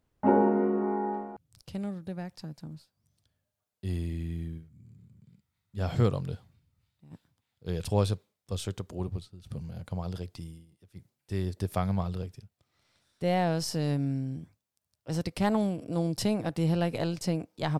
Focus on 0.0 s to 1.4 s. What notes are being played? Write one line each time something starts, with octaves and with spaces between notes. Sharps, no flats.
G#3 C#4 F4 F#4 A#4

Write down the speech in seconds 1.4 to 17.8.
Kender du det værktøj, Thomas? Øh, jeg har hørt om det. Ja. Øh, Jeg tror også, jeg forsøgte at bruge det på et tidspunkt, men jeg kommer aldrig rigtig... Jeg fik, det, det fanger mig aldrig rigtigt. Det er også... Øhm, altså, det kan nogle, nogle ting, og det er heller ikke alle ting, jeg har